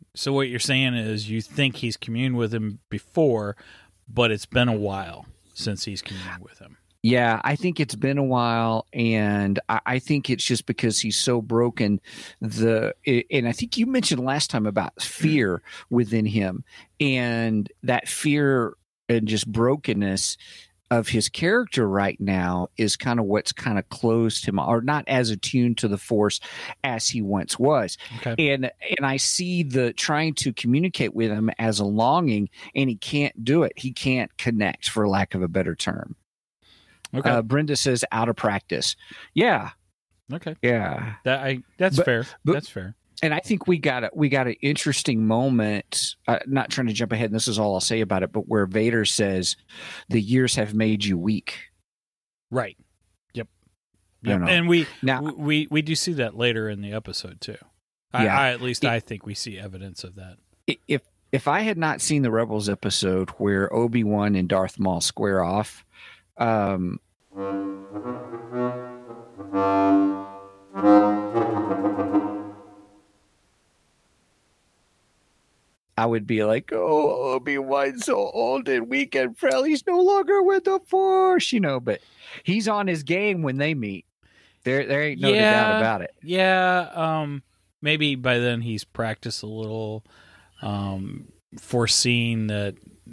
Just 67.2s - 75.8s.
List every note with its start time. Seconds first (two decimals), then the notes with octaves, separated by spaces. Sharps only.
67.33 G2
67.91 G#2
68.01 B2
68.11 A#2
68.29 A#2
68.49 B2
69.06 A#2
69.36 G2
69.50 G2
70.72 G2
70.80 G#2
71.32 A#2
71.37 A2
71.53 G#2
71.67 G2
71.81 G#2
71.96 G2
72.11 G#2